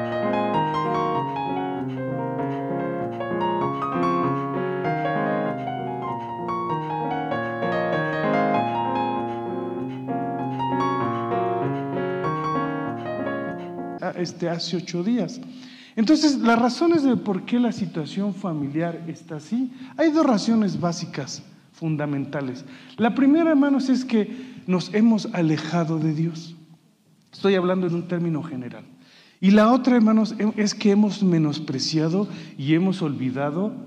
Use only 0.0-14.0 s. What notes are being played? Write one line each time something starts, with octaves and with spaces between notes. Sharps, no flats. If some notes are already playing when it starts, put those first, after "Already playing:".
Already playing: A#2 D#5
D#5
G#3 C4
G#5
D#3 A#5
C6
F#3 A#3
C#6
C#3 A#5
G#5
F#3 C#4
F#5
C3
C5
D#3 A#3
A#4
C#3 A#4
C5
F3 G#3 C#4
C5
A#2
C#5
F3 G#3
A#5
C#3 C#6
D#6
F3 C4
C#6
C#3
F#3 C#4
D#3 F5
C#5
G#3 C4
D#5
C3 F5
F#5
F#3 A#3
G#5
C6
A#2 A#5
A#5
F3 A#3
C#6
D#3 A#5
G#5
A#3 C#4
F#5
A#2 C#5
F3 A#3 C#5
D#5
D#3 C#5
D#5
G#3 C4
F5
A#2 G#5
A#5
G#3 C4
G#5
A#2
F#3 C4
C3
F3 A#3 C#4
C3 G#5
A#5
F#3 C#4
C#6
A#2
F#3 A#3
C#3
F#3 C#4
D#3 C#6
C#6
A#3 C#4
C#6
A#2
D#5
G#3 C#4
C#5
F3
A#3 C#4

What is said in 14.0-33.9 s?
este, hace ocho días. Entonces, las razones de por qué la situación familiar está así, hay dos razones básicas, fundamentales. La primera, hermanos, es que nos hemos alejado de Dios. Estoy hablando en un término general. Y la otra, hermanos, es que hemos menospreciado y hemos olvidado